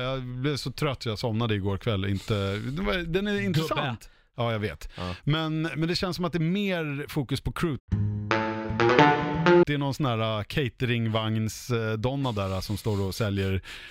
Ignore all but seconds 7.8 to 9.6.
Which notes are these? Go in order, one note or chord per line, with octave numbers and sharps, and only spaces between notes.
G#2
A2
A2
A#2
B2
D3
E3
E3
F3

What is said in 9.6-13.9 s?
Det är någon sån här uh, cateringvagns-donna där uh, som står och säljer